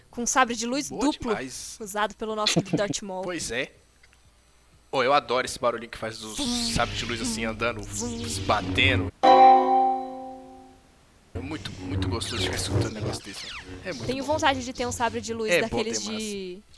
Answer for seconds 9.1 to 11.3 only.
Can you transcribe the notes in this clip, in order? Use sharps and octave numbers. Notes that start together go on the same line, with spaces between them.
C4 F#4 G5 B5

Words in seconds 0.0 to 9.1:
Com sabre de luz Boa duplo. demais. Usado pelo nosso Darth Maul. Pois é. Pô, eu adoro esse barulhinho que faz dos sabres de luz assim andando, se batendo.